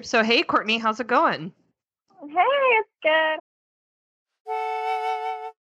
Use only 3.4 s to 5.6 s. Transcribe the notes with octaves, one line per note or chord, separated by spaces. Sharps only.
A4 F#5